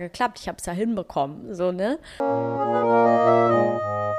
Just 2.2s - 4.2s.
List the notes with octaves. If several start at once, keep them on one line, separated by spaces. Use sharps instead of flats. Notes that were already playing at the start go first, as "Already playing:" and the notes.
Already playing: A#3 C#4
A#2
A#2 G#4
B4
A#4
A#3
D#5
A#2
E5
G#2 D#5
G#2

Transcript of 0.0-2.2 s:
geklappt, ich habe es ja hinbekommen, so ne.